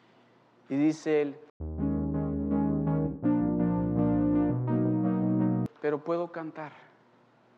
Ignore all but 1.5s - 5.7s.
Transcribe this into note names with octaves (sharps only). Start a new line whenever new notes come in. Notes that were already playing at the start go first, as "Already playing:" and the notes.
D#2
D#3 G#3 C#4
D#2
D#3 G#3 C#4
D#2
D#3 G#3 C#4
D#2
D#3 G#3 C#4
C2
A#2 F3 A#3 D4
C2
A#2 F3 A#3 D4
C2
A#2 F3 A#3 D4
C2
A#2 F3 A#3 D4
B2
F#3 A#3 D#4
B2
F#3 A#3 D#4
B2
F#3 A#3 D#4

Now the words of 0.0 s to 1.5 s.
Y dice él,